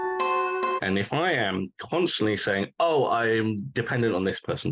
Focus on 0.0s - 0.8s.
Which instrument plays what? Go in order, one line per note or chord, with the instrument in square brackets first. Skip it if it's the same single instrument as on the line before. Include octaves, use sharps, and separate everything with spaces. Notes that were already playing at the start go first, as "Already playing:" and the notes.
Already playing: [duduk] F#4 [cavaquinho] A5
[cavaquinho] C5
C5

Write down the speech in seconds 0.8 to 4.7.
And if I am constantly saying, oh, I'm dependent on this person,